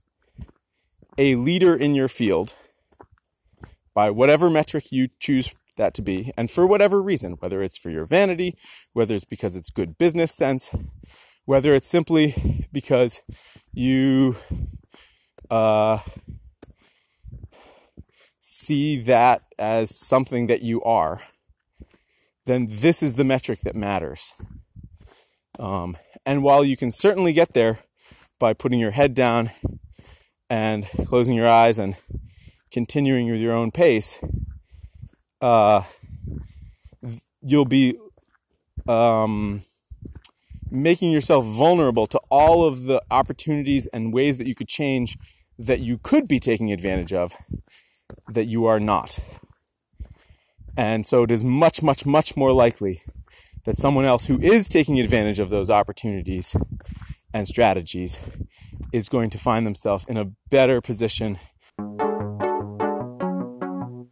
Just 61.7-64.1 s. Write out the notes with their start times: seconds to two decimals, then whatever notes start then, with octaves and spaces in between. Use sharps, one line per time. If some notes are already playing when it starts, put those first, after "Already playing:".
61.79 G#2
61.99 G#3 D4 F#4 A4
62.20 G#2
62.40 G#3 D4 F#4 A4
62.60 G#2
62.80 G#3 D4 F#4 A4
63.00 B2
63.20 F#3 C#4
63.40 B2
63.61 F#3 C#4
63.81 B2